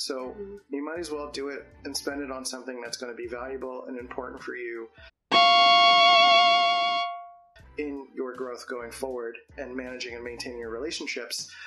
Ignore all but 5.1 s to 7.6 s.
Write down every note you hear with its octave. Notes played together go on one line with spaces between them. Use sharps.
F5 C#6